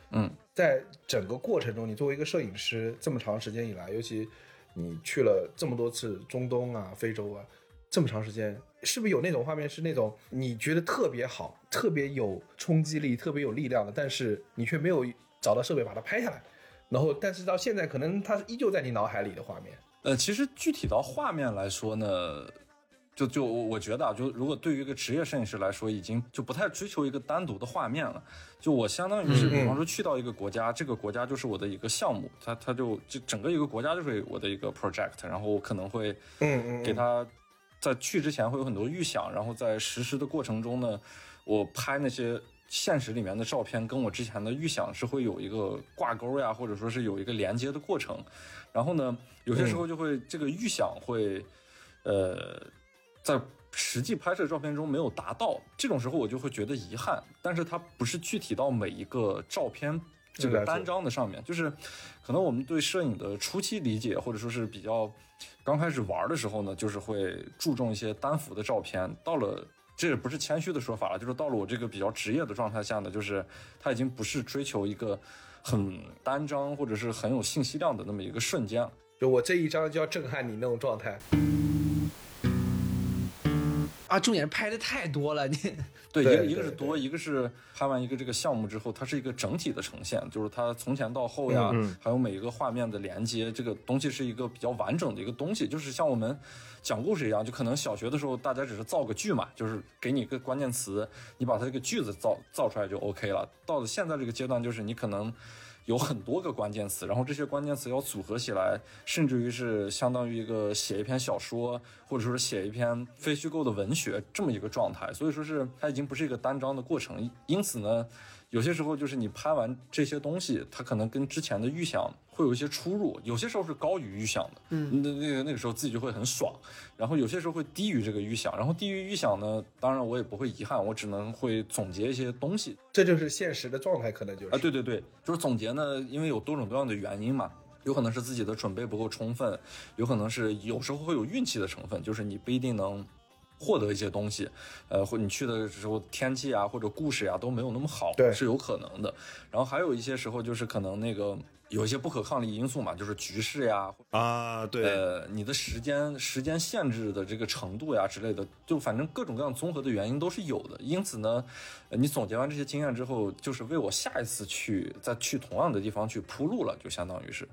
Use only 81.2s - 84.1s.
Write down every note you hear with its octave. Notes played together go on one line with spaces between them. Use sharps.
E2 A2 D#3 D4
C2 F#2 B2
D#2 D3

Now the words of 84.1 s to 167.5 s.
啊，重点是拍的太多了，你对，一个一个是多，一个是拍完一个这个项目之后，它是一个整体的呈现，就是它从前到后呀，还有每一个画面的连接，这个东西是一个比较完整的一个东西，就是像我们讲故事一样，就可能小学的时候大家只是造个句嘛，就是给你一个关键词，你把它这个句子造造出来就 OK 了。到了现在这个阶段，就是你可能。有很多个关键词，然后这些关键词要组合起来，甚至于是相当于一个写一篇小说，或者说是写一篇非虚构的文学这么一个状态。所以说是它已经不是一个单章的过程。因此呢，有些时候就是你拍完这些东西，它可能跟之前的预想会有一些出入，有些时候是高于预想的，嗯，那那个那个时候自己就会很爽，然后有些时候会低于这个预想，然后低于预想呢，当然我也不会遗憾，我只能会总结一些东西，这就是现实的状态，可能就是。啊，对对对，就是总结呢，因为有多种多样的原因嘛，有可能是自己的准备不够充分，有可能是有时候会有运气的成分，就是你不一定能获得一些东西，呃，或你去的时候天气啊或者故事啊都没有那么好，对是有可能的。然后还有一些时候就是可能那个有一些不可抗力因素嘛，就是局势呀，啊，对，呃，你的时间时间限制的这个程度呀之类的，就反正各种各样综合的原因都是有的。因此呢，呃你总结完这些经验之后，就是为我下一次去再去同样的地方去铺路了，就相当于是。